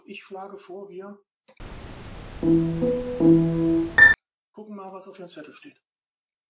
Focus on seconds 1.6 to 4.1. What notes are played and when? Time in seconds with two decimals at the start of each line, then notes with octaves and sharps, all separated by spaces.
2.43 E3
2.82 B3
3.20 E3
3.98 A6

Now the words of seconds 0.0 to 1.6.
Ich schlage vor, wir